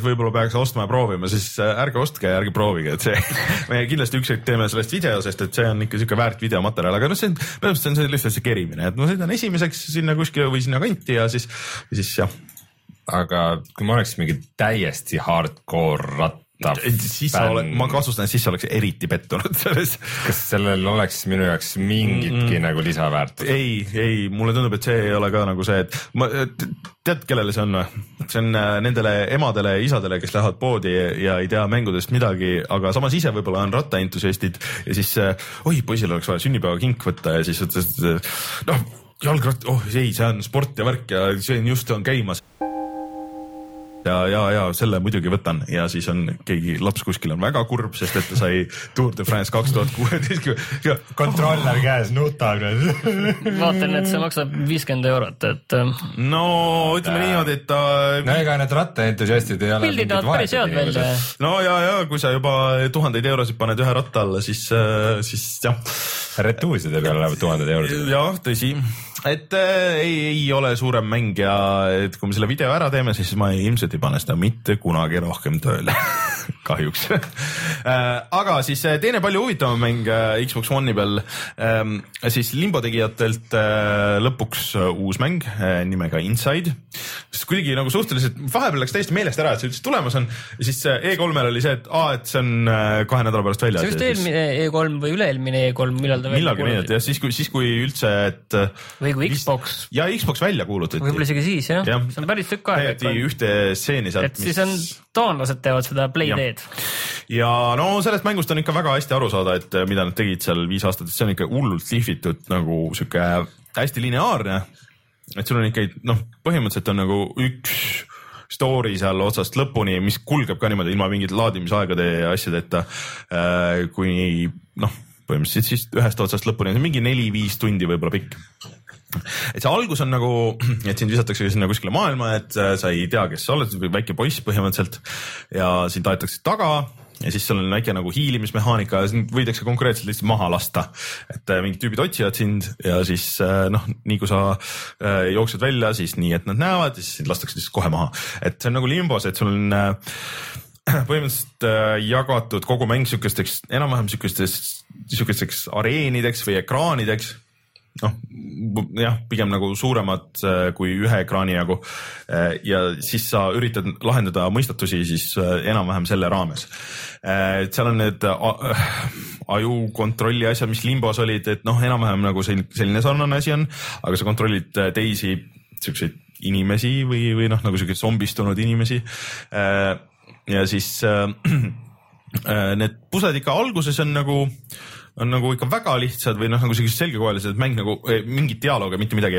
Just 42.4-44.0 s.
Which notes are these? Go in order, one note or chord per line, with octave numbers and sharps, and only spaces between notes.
D#4 C5 G5 G#5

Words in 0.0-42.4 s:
et võib-olla peaks ostma ja proovima, siis äh, ärge ostke ja ärge proovige, et see, me kindlasti üks hetk teeme sellest video, sest et see on ikka sihuke väärt videomaterjal, aga noh, see on, põhimõtteliselt on see lihtsalt see kerimine, et ma sõidan esimeseks sinna kuskile või sinna kanti ja siis, siis jah. aga kui ma oleks mingi täiesti hardcore ratta siis sa oled, ma kahtlustan, siis sa oleks eriti pettunud selles. kas sellel oleks minu jaoks mingitki mm -mm. nagu lisaväärtust? ei, ei, mulle tundub, et see ei ole ka nagu see, et ma, tead, kellele see on või? see on äh, nendele emadele ja isadele, kes lähevad poodi ja ei tea mängudest midagi, aga samas ise võib-olla on rattaentusiastid ja siis äh, oi, poisil oleks vaja sünnipäevakink võtta ja siis noh jalgratt, oh ei, see on sport ja värk ja see on just on käimas